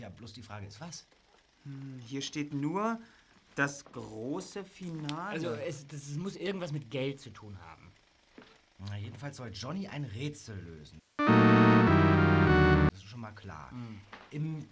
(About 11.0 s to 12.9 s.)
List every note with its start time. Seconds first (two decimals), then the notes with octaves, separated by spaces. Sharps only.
11.19 D4
11.27 A#2 F#3 A3 D#4
11.87 F#2 D#3 G3 E4
12.18 F4
12.47 D#2 D3 F#3 F#4